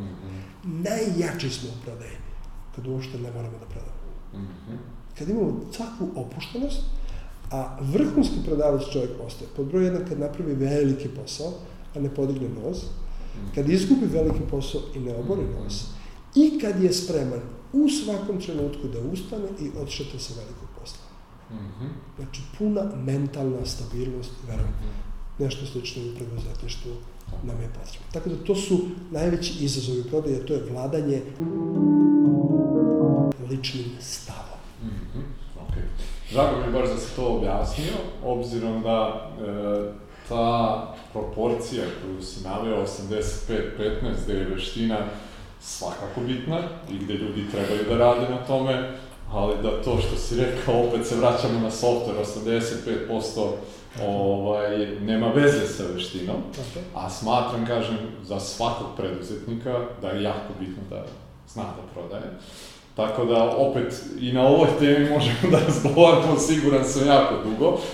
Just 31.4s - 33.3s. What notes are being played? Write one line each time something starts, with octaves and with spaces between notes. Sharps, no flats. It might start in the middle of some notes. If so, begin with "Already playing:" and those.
Already playing: E3
G3
D4
E3
C#3
D#4
A#3
C#3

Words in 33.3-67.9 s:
ličnim stavom. Mhm, ok. Drago mi je baš da si to objasnio, obzirom da e, ta proporcija koju si naveo, 85-15, gde je veština svakako bitna i gde ljudi trebaju da rade na tome, ali da to što si rekao, opet se vraćamo na software, 85% ovaj, nema veze sa veštinom, Tako? a smatram, kažem, za svakog preduzetnika da je jako bitno da zna da prodaje. Tako da, opet, i na ovoj temi možemo da razgovaramo, siguran sam, jako dugo.